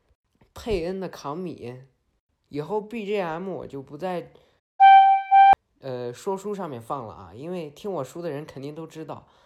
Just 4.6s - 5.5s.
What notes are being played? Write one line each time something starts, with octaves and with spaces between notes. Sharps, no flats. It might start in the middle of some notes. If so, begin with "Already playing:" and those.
G5
G5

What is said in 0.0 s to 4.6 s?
佩恩的扛米，以后 BGM 我就不在